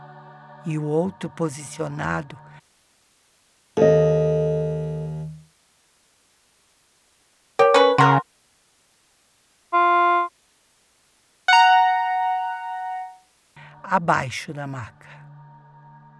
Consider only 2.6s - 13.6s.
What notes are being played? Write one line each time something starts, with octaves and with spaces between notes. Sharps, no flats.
D#2 A4 D#5
G4 A#4 C#5
C#4 B4
C#3 F#4 A#4 C6
F4
F#5 A#5